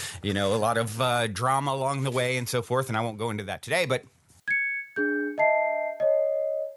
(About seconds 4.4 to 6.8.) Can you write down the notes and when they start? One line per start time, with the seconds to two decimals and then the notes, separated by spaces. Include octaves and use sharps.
4.48 G#6 C#7
4.96 D4 G#4 G6
5.38 D#5 E5 A5 C7
6.00 C#5 D#5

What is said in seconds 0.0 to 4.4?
you know, a lot of uh, drama along the way and so forth. And I won't go into that today, but